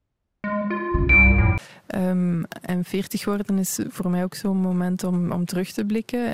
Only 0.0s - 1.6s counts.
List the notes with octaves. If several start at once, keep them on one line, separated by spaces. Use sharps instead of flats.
G#3
F4
C#3
C2 G2 D7
F2 A2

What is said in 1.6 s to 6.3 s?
Ehm, en 40 worden is voor mij ook zo'n moment om, om terug te blikken